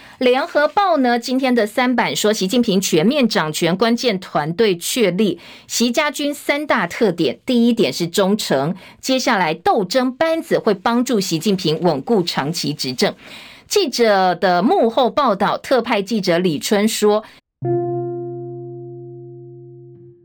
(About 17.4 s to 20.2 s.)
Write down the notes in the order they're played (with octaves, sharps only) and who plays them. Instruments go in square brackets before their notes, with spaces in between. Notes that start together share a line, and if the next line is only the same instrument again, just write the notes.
[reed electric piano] C3 F4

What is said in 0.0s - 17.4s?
联合报呢今天的三版说，习近平全面掌权，关键团队确立，习家军三大特点：第一点是忠诚，接下来斗争班子会帮助习近平稳固长期执政。记者的幕后报道，特派记者李春说，